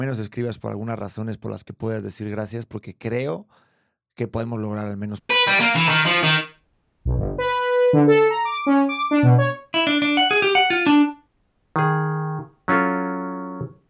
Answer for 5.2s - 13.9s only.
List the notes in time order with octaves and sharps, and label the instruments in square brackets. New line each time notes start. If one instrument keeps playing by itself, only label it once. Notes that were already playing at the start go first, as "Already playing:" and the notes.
[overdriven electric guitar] B4
G3
A#3
E3
D#3
F3
D#3
[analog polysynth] B1
G1
B4
D3
A4
A#5
D6
C#4
D6
D4
B2
C#5
[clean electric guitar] E4
D4
D4
F#5
G#4
G4
F#5
F4
D4
[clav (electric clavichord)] D#3 G#4
F#3 C#4 F4 A4